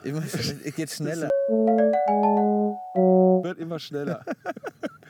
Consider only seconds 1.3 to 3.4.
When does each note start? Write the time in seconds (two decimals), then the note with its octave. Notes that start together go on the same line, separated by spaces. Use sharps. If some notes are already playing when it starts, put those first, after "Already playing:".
Already playing: C#5
1.50 A3
1.67 F5
1.78 D5
1.93 F#5
2.08 G#3 G#5
2.23 A5
2.37 F#5
2.96 F#3 F5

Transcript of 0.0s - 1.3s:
Immer, es geht Es schneller.